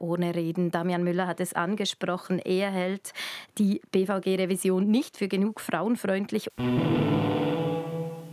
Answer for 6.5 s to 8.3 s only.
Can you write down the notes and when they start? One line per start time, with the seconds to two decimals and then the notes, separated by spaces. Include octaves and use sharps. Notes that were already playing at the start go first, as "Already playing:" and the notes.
6.59 B2
6.77 A2 D3 E3
6.89 D3 E3
6.96 A2
7.01 D3 E3
7.14 A2